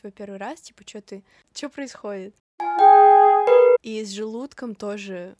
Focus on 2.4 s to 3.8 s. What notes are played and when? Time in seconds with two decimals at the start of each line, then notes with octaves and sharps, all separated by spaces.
2.60 F4 G#5
2.79 G#4 G5
3.47 A#4 B4